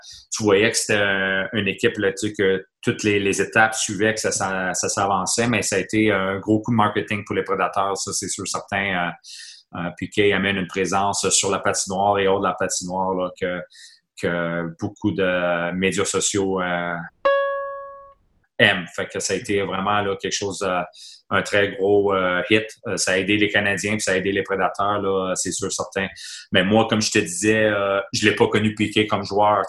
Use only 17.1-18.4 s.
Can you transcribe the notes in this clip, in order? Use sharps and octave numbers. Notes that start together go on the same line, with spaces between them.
C#5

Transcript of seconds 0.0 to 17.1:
tu voyais que c'était une équipe là, que toutes les, étapes suivaient, que ça, ça, s'avançait, mais ça a été un gros coup de marketing pour les prédateurs, ça c'est sûr certain. Piquet amène une présence sur la patinoire et hors de la patinoire là, que que beaucoup de médias sociaux euh,